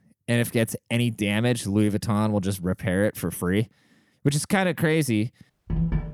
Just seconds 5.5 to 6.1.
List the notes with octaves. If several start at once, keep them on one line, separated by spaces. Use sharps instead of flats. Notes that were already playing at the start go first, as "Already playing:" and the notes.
D3
E3
D3